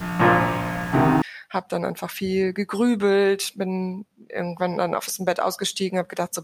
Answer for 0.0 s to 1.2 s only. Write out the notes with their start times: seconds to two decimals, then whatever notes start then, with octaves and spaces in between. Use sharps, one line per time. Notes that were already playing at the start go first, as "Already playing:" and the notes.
Already playing: A#1
0.20 A#1 A#2 F3
0.93 D2 C3 D#3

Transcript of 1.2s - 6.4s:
habe dann einfach viel gegrübelt, bin irgendwann dann aus dem Bett ausgestiegen, habe gedacht so